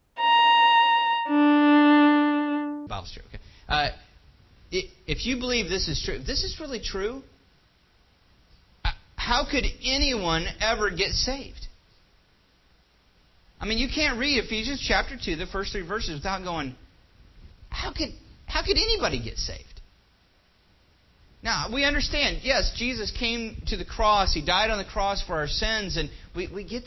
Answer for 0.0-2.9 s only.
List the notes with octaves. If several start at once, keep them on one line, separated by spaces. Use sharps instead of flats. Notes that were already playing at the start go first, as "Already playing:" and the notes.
A#5
D4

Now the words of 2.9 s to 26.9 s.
Bible's true. Okay. Uh, if you believe this is true, if this is really true, how could anyone ever get saved? I mean, you can't read Ephesians chapter 2, the first three verses, without going, how could, how could anybody get saved? Now, we understand, yes, Jesus came to the cross, He died on the cross for our sins, and we, we get